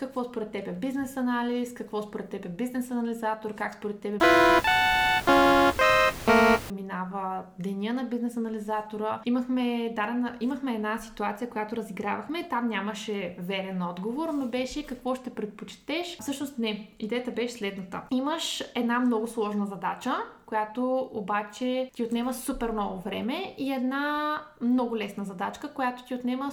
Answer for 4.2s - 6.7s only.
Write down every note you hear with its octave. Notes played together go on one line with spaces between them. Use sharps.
E4 F4 B4
F#5 A5
C#4 F4
C5 D#5 E6
A3 A#3 A#4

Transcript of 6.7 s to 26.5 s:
минава деня на бизнес анализатора. Имахме, дадена, имахме една ситуация, която разигравахме. Там нямаше верен отговор, но беше какво ще предпочетеш. Всъщност не. Идеята беше следната. Имаш една много сложна задача, която обаче ти отнема супер много време и една много лесна задачка, която ти отнема